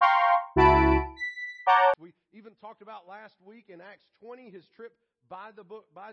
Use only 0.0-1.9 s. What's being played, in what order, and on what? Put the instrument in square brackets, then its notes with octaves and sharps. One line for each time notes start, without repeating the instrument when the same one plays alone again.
[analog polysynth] F5 G5 A#5 C6 C#6
C#2 E4 F#4 A5 B5 D7
B6
C#5 F#5 A5 A#5 D6 G6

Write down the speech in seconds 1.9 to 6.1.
We even talked about last week in Acts 20 his trip by the book by